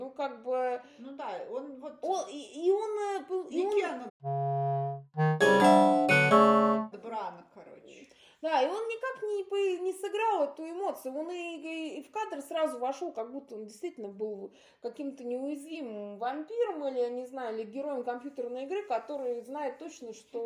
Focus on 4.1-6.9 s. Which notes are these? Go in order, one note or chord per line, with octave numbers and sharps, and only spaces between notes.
C#3
D#3
C2 C#3 G3 G#5 G#6
F3 D4 E5 F#5
D3 F#3 B3 F#6 C#7 D#7
C#3 A3 D5 C#6 E6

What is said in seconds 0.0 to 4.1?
Ну, как бы... Ну да, он вот... Он, и, и он... Э, и он...